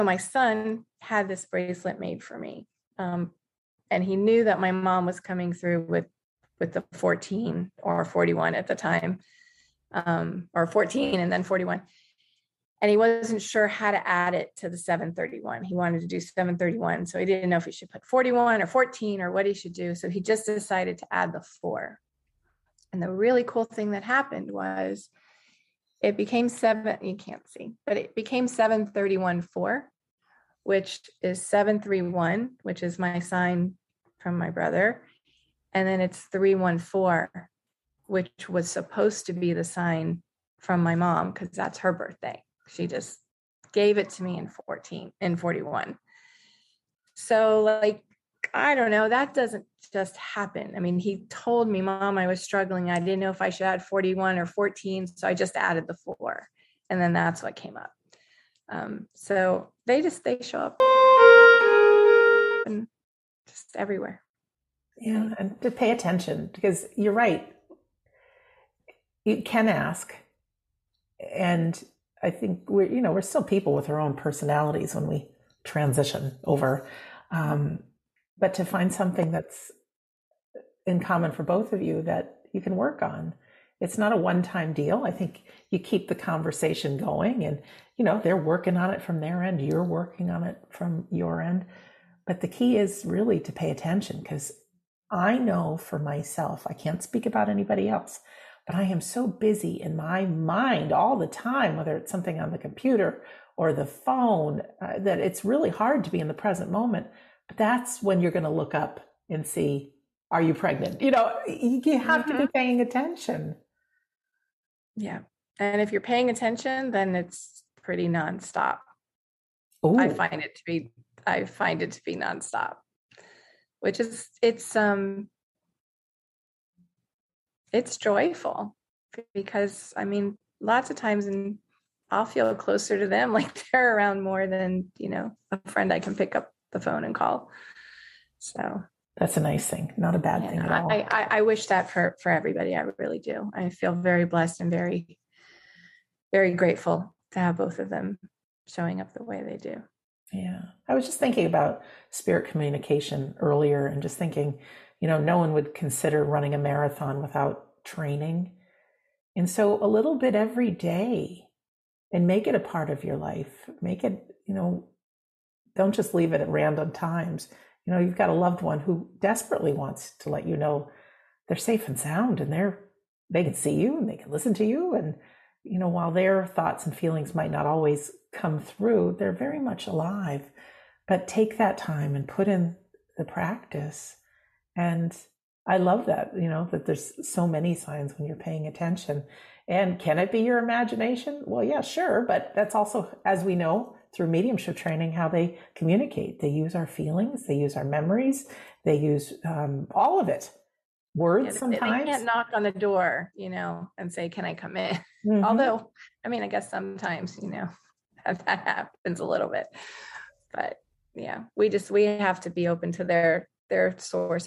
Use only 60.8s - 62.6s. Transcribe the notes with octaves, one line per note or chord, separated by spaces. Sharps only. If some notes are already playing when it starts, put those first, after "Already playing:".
Already playing: C5
A#4
G#4
A#4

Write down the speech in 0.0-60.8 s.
my son had this bracelet made for me, um, and he knew that my mom was coming through with with the 14 or 41 at the time um, or 14 and then 41 and he wasn't sure how to add it to the 731 he wanted to do 731 so he didn't know if he should put 41 or 14 or what he should do. So he just decided to add the four and the really cool thing that happened was it became seven you can't see but it became 731 4 which is 731 which is my sign from my brother and then it's 314 which was supposed to be the sign from my mom because that's her birthday. She just gave it to me in 14 in 41. So like I don't know, that doesn't just happen. I mean, he told me, "Mom, I was struggling. I didn't know if I should add 41 or 14, so I just added the 4." And then that's what came up. Um, so they just they show up